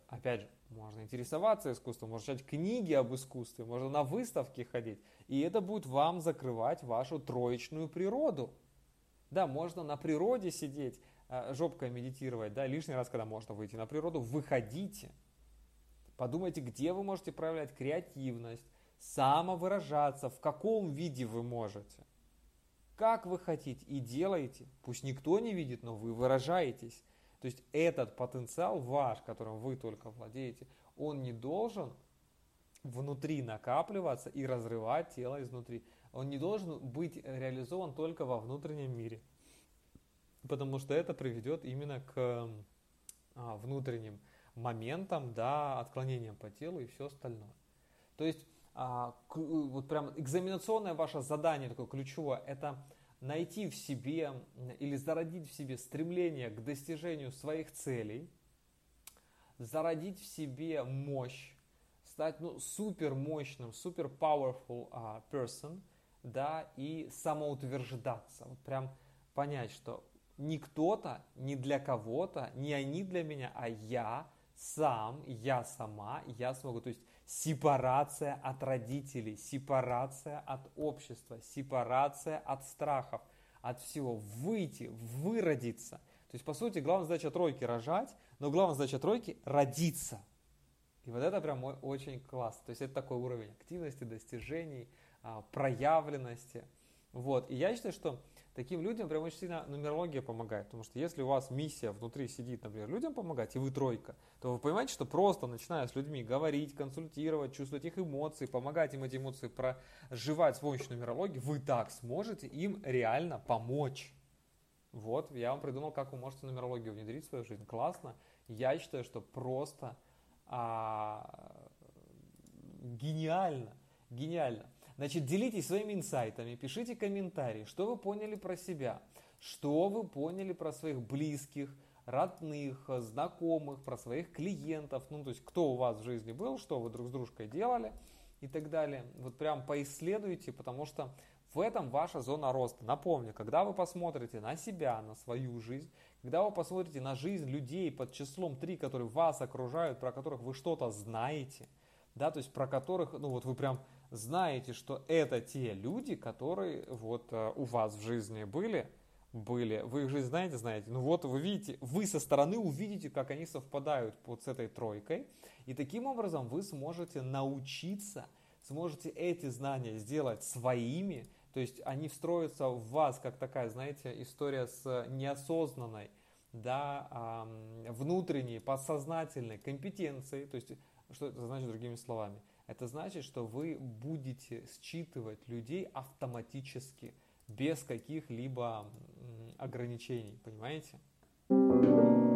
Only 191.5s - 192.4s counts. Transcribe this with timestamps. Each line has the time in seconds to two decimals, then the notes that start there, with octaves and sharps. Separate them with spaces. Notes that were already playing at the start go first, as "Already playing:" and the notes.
Already playing: G3 C4
191.70 B2
191.83 D4
191.98 A#3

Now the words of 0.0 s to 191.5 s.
Опять же, можно интересоваться искусством, можно читать книги об искусстве, можно на выставки ходить. И это будет вам закрывать вашу троечную природу. Да, можно на природе сидеть, а, жопкой медитировать, да, лишний раз, когда можно выйти на природу, выходите. Подумайте, где вы можете проявлять креативность, самовыражаться, в каком виде вы можете как вы хотите и делаете. Пусть никто не видит, но вы выражаетесь. То есть этот потенциал ваш, которым вы только владеете, он не должен внутри накапливаться и разрывать тело изнутри. Он не должен быть реализован только во внутреннем мире. Потому что это приведет именно к а, внутренним моментам, да, отклонениям по телу и все остальное. То есть а, вот прям экзаменационное ваше задание такое ключевое, это найти в себе или зародить в себе стремление к достижению своих целей, зародить в себе мощь, стать ну, супер мощным, супер powerful uh, person, да, и самоутверждаться. Вот прям понять, что не кто-то, не для кого-то, не они для меня, а я сам, я сама, я смогу. То есть сепарация от родителей, сепарация от общества, сепарация от страхов, от всего. Выйти, выродиться. То есть, по сути, главная задача тройки рожать, но главная задача тройки родиться. И вот это прям очень классно. То есть это такой уровень активности, достижений, а, проявленности. Вот. И я считаю, что таким людям прям очень сильно нумерология помогает. Потому что если у вас миссия внутри сидит, например, людям помогать, и вы тройка, то вы понимаете, что просто начиная с людьми говорить, консультировать, чувствовать их эмоции, помогать им эти эмоции проживать с помощью нумерологии, вы так сможете им реально помочь. Вот, я вам придумал, как вы можете нумерологию внедрить в свою жизнь. Классно. Я считаю, что просто а, гениально. Гениально. Значит, делитесь своими инсайтами, пишите комментарии, что вы поняли про себя, что вы поняли про своих близких, родных, знакомых, про своих клиентов, ну, то есть, кто у вас в жизни был, что вы друг с дружкой делали и так далее. Вот прям поисследуйте, потому что В этом ваша зона роста. Напомню, когда вы посмотрите на себя, на свою жизнь, когда вы посмотрите на жизнь людей под числом 3, которые вас окружают, про которых вы что-то знаете, да, то есть про которых, ну вот вы прям знаете, что это те люди, которые вот э, у вас в жизни были, были, вы их жизнь знаете, знаете, ну вот вы видите, вы со стороны увидите, как они совпадают вот с этой тройкой, и таким образом вы сможете научиться, сможете эти знания сделать своими, то есть они встроятся в вас, как такая, знаете, история с неосознанной, да, внутренней, подсознательной компетенцией. То есть, что это значит другими словами? Это значит, что вы будете считывать людей автоматически, без каких-либо ограничений, понимаете?